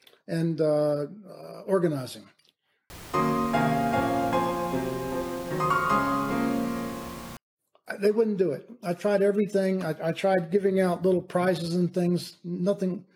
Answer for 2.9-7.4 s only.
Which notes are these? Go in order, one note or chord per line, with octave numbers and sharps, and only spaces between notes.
D#3 F#3 A#3 C#4 C6 D#6
C3 D#3 A#3 C#4 F5 G#5
A#2 F3 A#3 C#4 F5 G#5
F3 C4 G#5 C6
C3 F#3 C4
F3 C4
D#3 F#3 C4
C6 D#6
C#6 F6
C#3 G#3 C#4 C6 D#6
F3 A#3 C#4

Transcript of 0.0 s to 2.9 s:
and uh, uh, organizing.